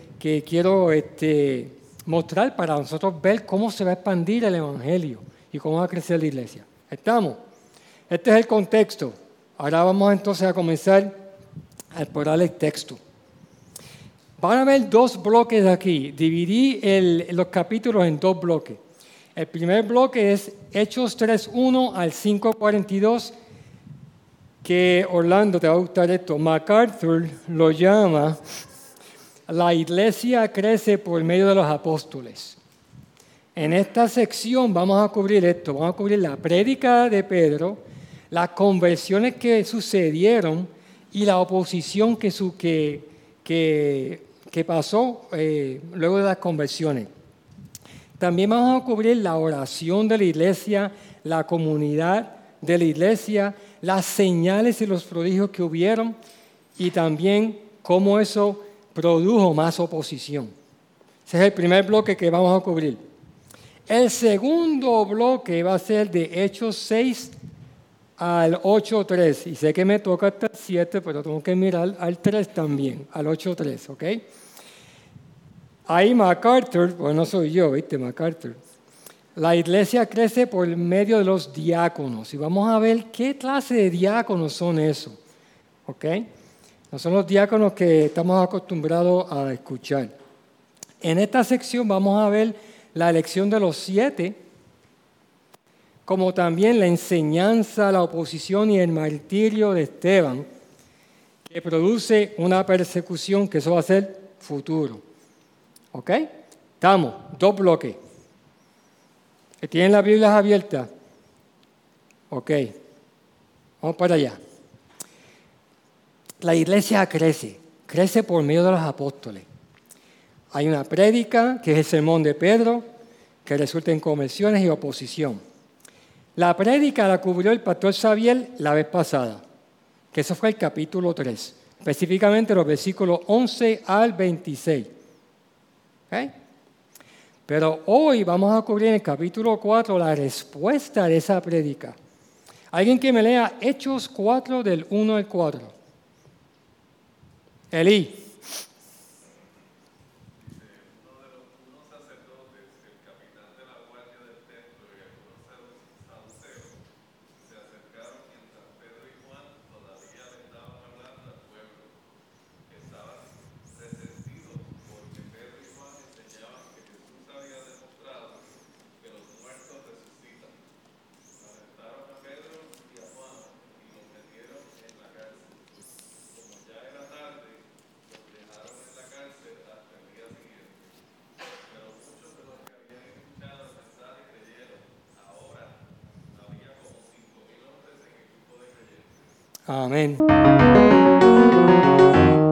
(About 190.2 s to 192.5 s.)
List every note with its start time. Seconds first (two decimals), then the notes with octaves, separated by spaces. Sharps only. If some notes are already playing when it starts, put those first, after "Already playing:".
Already playing: D#4
190.29 C#2
190.45 C#3
190.59 C#2 B3
190.75 G#3
190.90 F#3 C#4
191.06 F#3
191.21 A#3 F#4
191.36 B3
191.52 F3 F#4
191.68 F#3
191.83 C#3 F#4
191.99 F#4
192.14 F2 D#3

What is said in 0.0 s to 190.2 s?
que quiero este, mostrar para nosotros ver cómo se va a expandir el Evangelio y cómo va a crecer la iglesia. ¿Estamos? Este es el contexto. Ahora vamos entonces a comenzar a explorar el texto. Van a haber dos bloques aquí. Dividí los capítulos en dos bloques. El primer bloque es Hechos 3.1 al 5.42, que Orlando te va a gustar esto. MacArthur lo llama la iglesia crece por medio de los apóstoles. En esta sección vamos a cubrir esto, vamos a cubrir la prédica de Pedro, las conversiones que sucedieron y la oposición que, que, pasó eh, luego de las conversiones. También vamos a cubrir la oración de la iglesia, la comunidad de la iglesia, las señales y los prodigios que hubieron y también cómo eso produjo más oposición. Ese es el primer bloque que vamos a cubrir. El segundo bloque va a ser de Hechos 6 al 8.3. Y sé que me toca hasta el 7, pero tengo que mirar al 3 también, al 8.3, ¿ok? Ahí MacArthur, bueno, no soy yo, ¿viste? MacArthur. La iglesia crece por medio de los diáconos. Y vamos a ver qué clase de diáconos son esos, ¿ok? No son los diáconos que estamos acostumbrados a escuchar. En esta sección vamos a ver la elección de los siete, como también la enseñanza, la oposición y el martirio de Esteban, que produce una persecución que eso va a ser futuro. ¿Ok? Estamos, dos bloques. ¿Tienen las Biblias abiertas? Ok, vamos para allá. La iglesia crece, crece por medio de los apóstoles. Hay una prédica, que es el sermón de Pedro, que resulta en conversiones y oposición. La prédica la cubrió el pastor Xavier la vez pasada, que eso fue el capítulo 3, específicamente los versículos 11 al 26. Pero hoy vamos a cubrir en el capítulo 4 la respuesta de esa prédica. Alguien que me lea Hechos 4 del 1 al 4. Elí. Amén.